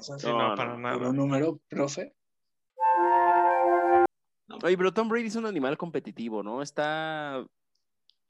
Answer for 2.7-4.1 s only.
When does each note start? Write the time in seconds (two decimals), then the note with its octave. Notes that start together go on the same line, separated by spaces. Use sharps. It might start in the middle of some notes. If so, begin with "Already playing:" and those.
2.79 C5 A5
2.96 F4
3.02 A#5
3.13 C5
3.25 A5
3.30 C5
3.48 C5 G5
3.64 F4 F5
3.81 F4 G5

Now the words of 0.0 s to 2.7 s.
O sea, Sí, No, no, no, para por nada. un número, profe.